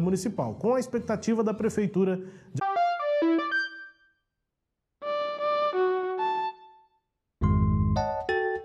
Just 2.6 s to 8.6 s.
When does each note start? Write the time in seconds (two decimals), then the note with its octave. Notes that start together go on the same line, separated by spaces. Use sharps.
2.61 G4
2.76 F5
2.99 D5
3.22 E4
3.38 D5
3.51 G6
5.04 D5
5.41 D5
5.75 F#4
6.19 A5
7.41 G#1 F2 G#2 D#3 G#3 C6
7.96 C#5 D#5 F#5 A5
8.29 F#4 A4 G5 A6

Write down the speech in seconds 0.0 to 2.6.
Municipal, com a expectativa da Prefeitura de